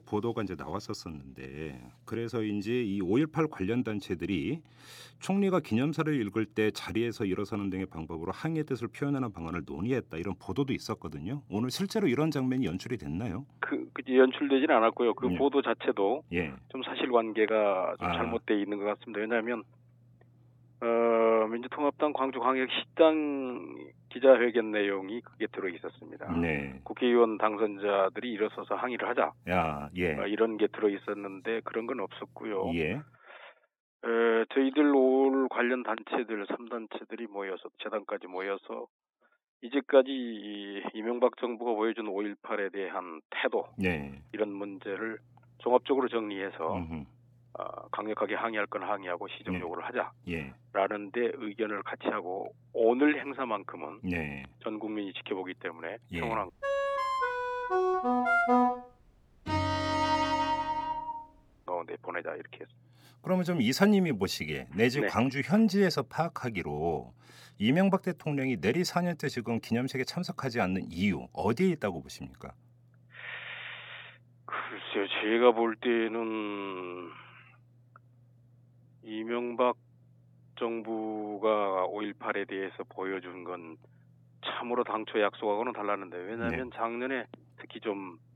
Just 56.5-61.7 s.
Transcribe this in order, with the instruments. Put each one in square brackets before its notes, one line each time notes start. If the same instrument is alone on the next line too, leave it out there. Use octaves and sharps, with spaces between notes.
[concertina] C#5
C6
B4
F#4
B3
F5
B3
[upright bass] F#1 [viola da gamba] C#4 D#4 [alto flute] A#5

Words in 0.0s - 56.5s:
보도가 이제 나왔었었는데 그래서 이제 이5.18 관련 단체들이 총리가 기념사를 읽을 때 자리에서 일어서는 등의 방법으로 항의 뜻을 표현하는 방안을 논의했다 이런 보도도 있었거든요. 오늘 실제로 이런 장면이 연출이 됐나요? 그, 그 연출되지는 않았고요. 그 네. 보도 자체도 예. 좀 사실관계가 좀 아. 잘못돼 있는 것 같습니다. 왜냐하면 어, 민주통합당 광주광역 식당 기자회견 내용이 그게 들어 있었습니다. 네. 국회의원 당선자들이 일어서서 항의를 하자 야, 예. 어, 이런 게 들어 있었는데 그런 건 없었고요. 예. 에, 저희들 올 관련 단체들 3단체들이 모여서 재단까지 모여서 이제까지 이 이명박 정부가 보여준 5.18에 대한 태도 네. 이런 문제를 종합적으로 정리해서 음흠. 어, 강력하게 항의할 건 항의하고 시정 네. 요구를 예. 하자라는데 의견을 같이 하고 오늘 행사만큼은 네. 전 국민이 지켜보기 때문에 예. 평온한